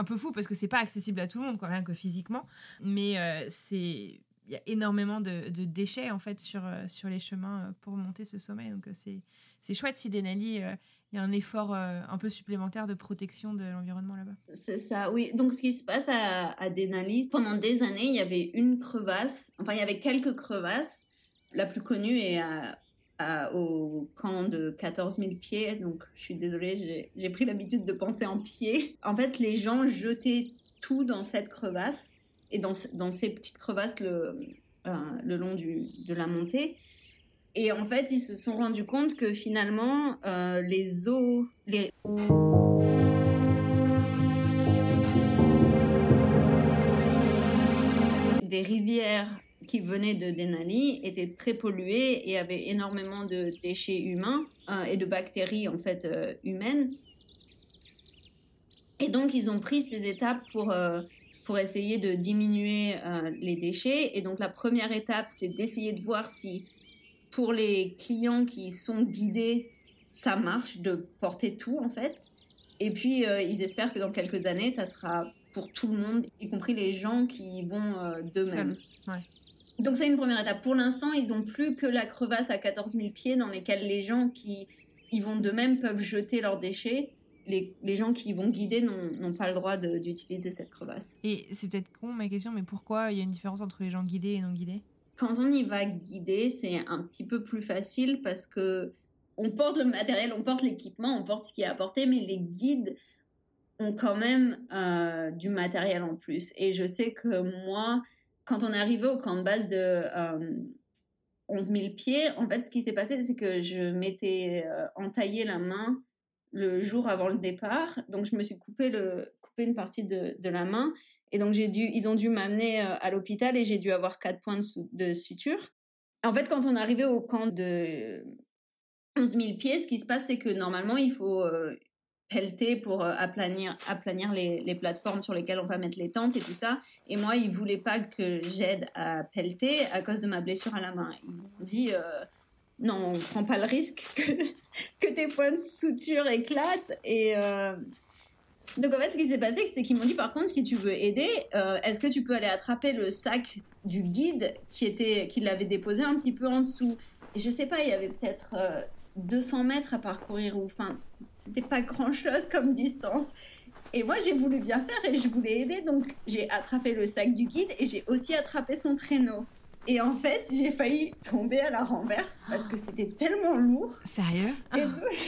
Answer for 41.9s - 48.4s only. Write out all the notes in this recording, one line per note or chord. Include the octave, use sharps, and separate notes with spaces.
G#3
D#3
G#2
G#3 C4
G#2
G#2
G#2
G#2
G#2
D#3 C4
G#2
G#2
F1
F1
D#2
F1 A#3
G3
G#3
F1
D#3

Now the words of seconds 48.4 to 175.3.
des rivières qui venaient de Denali étaient très polluées et avaient énormément de déchets humains euh, et de bactéries en fait euh, humaines. Et donc, ils ont pris ces étapes pour euh, pour essayer de diminuer euh, les déchets. Et donc, la première étape, c'est d'essayer de voir si pour les clients qui sont guidés, ça marche de porter tout en fait. Et puis, euh, ils espèrent que dans quelques années, ça sera pour tout le monde, y compris les gens qui vont euh, d'eux-mêmes. Ouais. Donc, c'est une première étape. Pour l'instant, ils ont plus que la crevasse à 14 000 pieds dans lesquelles les gens qui y vont d'eux-mêmes peuvent jeter leurs déchets. Les, les, gens qui vont guider n'ont pas le droit d'utiliser cette crevasse. Et c'est peut-être con ma question, mais pourquoi il y a une différence entre les gens guidés et non guidés? Quand on y va guider, c'est un petit peu plus facile parce que on porte le matériel, on porte l'équipement, on porte ce qui est apporté, mais les guides ont quand même euh, du matériel en plus. Et je sais que moi, quand on est arrivé au camp de base de euh, 11 000 pieds, en fait, ce qui s'est passé, c'est que je m'étais euh, entaillé la main le jour avant le départ, donc je me suis coupé le coupé une partie de, de la main, et donc j'ai dû, ils ont dû m'amener euh, à l'hôpital et j'ai dû avoir quatre points de, suture. En fait, quand on arrivé au camp de 11 000 pieds, ce qui se passe, c'est que normalement, il faut euh, pelleter pour euh, aplanir, aplanir les, les, plateformes sur lesquelles on va mettre les tentes et tout ça. Et moi, ils voulaient pas que j'aide à pelleter à cause de ma blessure à la main. Ils m'ont dit, non, on prend pas le risque que, tes points de suture éclatent. Et. Donc en fait, ce qui s'est passé, c'est qu'ils m'ont dit, par contre, si tu veux aider, euh, est-ce que tu peux aller attraper le sac du guide qui était, qui l'avait déposé un petit peu en dessous? Et je sais pas, il y avait peut-être 200 mètres à parcourir ou enfin c'était pas grand chose comme distance. Et moi j'ai voulu bien faire et je voulais aider. Donc j'ai attrapé le sac du guide et j'ai aussi attrapé son traîneau. Et en fait j'ai failli tomber à la renverse parce que c'était tellement lourd. Sérieux?